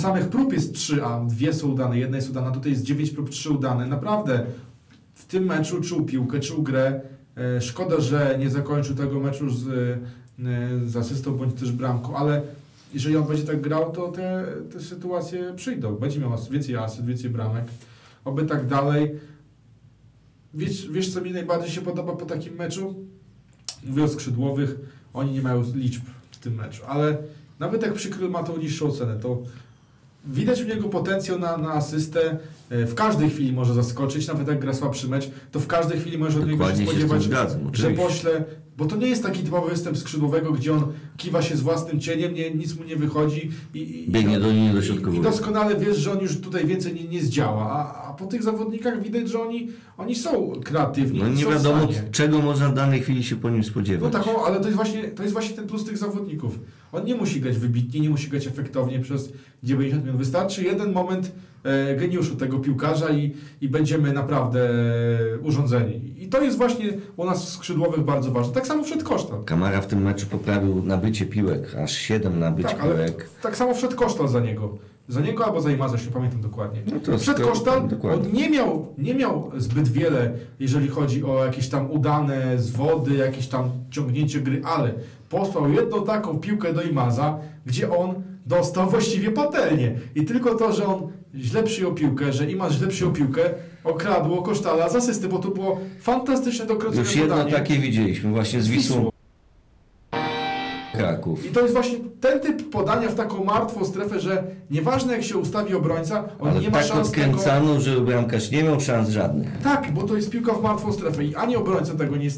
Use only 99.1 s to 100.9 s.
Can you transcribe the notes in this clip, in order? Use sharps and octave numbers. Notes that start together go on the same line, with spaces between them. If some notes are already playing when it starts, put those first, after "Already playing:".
F2 A#2 D#3 G4 G5